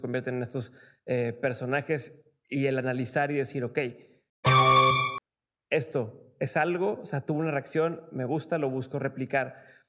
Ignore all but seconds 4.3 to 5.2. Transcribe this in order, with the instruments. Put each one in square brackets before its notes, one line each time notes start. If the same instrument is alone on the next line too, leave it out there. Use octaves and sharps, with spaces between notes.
[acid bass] C3 [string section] C#6 D6